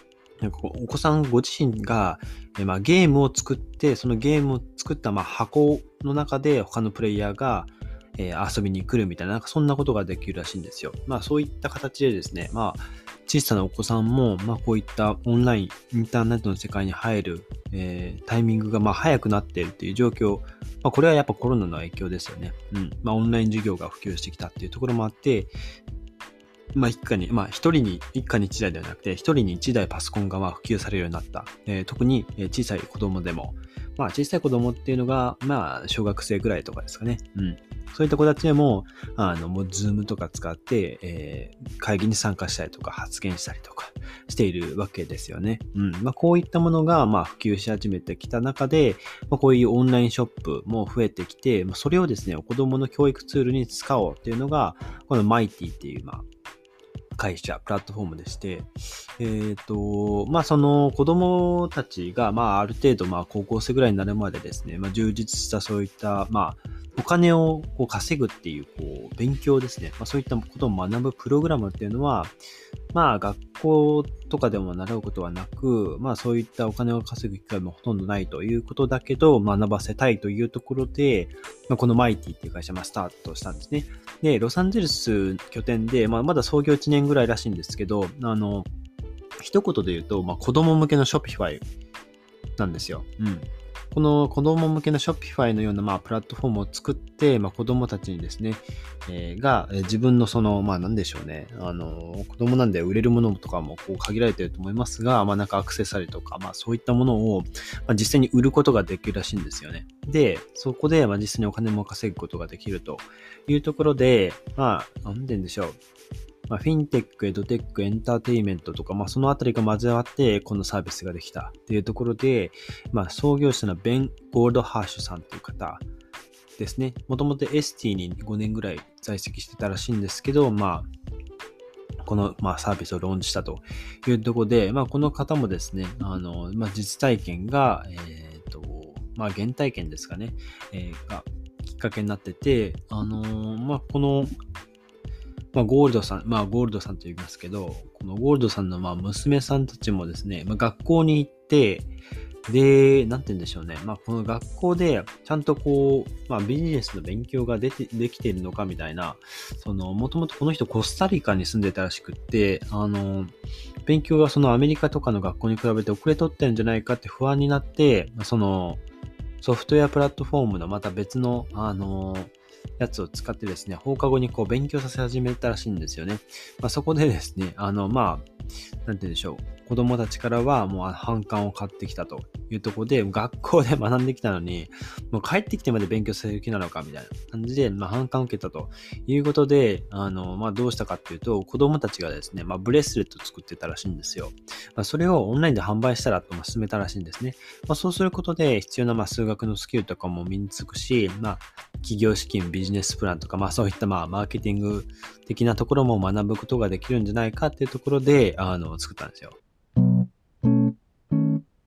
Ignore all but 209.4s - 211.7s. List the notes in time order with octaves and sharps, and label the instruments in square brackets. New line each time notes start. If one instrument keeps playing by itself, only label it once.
[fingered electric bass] B2 F#3 B3
B2 A3 C#4
D#3 A3 C#4